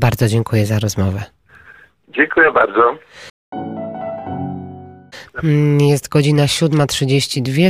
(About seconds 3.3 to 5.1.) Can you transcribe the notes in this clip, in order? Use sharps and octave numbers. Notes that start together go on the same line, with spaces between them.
G2 E3 A3 C#4 F#5
E5
F#5
E5
G5
F#2 C#3 F#3 B3 F#5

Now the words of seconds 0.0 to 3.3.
Bardzo dziękuję za rozmowę. Dziękuję bardzo.